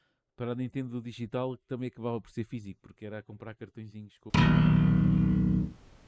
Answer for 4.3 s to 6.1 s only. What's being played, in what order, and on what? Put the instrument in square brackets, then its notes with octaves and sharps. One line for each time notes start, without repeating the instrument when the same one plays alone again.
[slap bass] D#1 B1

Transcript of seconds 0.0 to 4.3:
para a Nintendo digital também acabava por ser físico, porque era a comprar cartõezinhos com